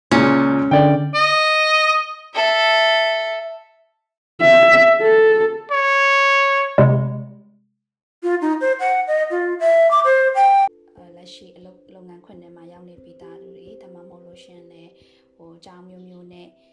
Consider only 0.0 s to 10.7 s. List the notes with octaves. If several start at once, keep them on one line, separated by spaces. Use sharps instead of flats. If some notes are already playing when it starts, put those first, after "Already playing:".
C#2 A#2 C#4
D3 D5 G5
D#5
A4 E5
E5
A4
C#5
C3 G3 G#3
F4
D#4
C5
F#5
D#5
F4
E5
D6
C5
G5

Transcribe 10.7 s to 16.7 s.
လက်ရှိအလုပ်လုပ်ငန်းခွင်ထဲမှာရောက်နေပြီးသားသူတွေဒါမှမဟုတ်လို့ရှိရင်လည်းဟိုအကြောင်းမျိုးမျိုးနဲ့